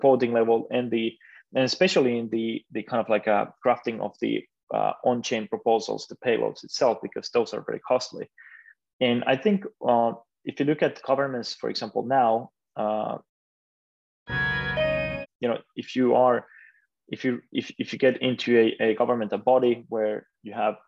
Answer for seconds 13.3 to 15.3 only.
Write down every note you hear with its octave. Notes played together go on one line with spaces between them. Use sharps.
E1 B1 C#3 B3 F#4 A#4 B4 G#6
C#4 D#4 D#5 D#7